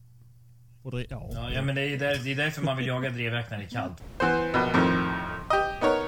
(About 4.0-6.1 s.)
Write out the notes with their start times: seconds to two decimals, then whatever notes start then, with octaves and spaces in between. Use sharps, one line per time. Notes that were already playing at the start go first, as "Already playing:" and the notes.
4.20 E3 B3 C5
4.54 A#1 B2
4.74 F2 A2 D#3 F3
5.50 G4 D#5
5.81 B3 D#4 A#4 C#5